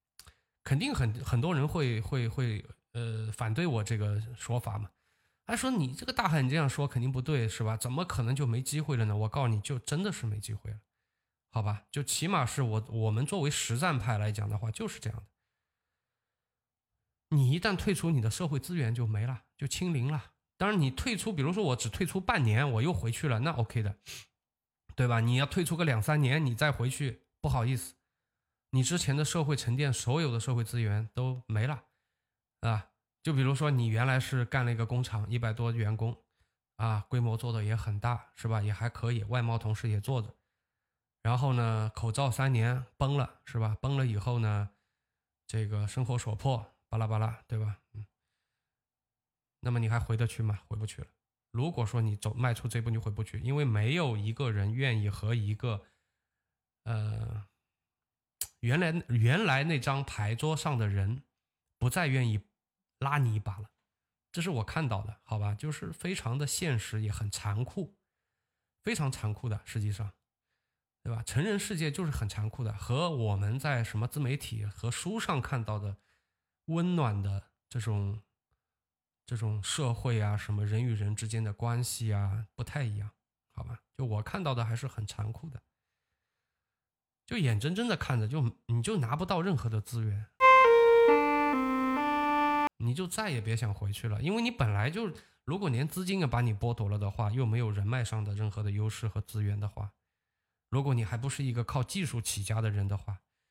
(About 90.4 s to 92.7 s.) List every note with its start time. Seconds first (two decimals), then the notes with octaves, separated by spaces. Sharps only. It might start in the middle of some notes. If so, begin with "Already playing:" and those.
Already playing: C5
90.64 A#4
91.08 D4
91.52 C4
91.96 D4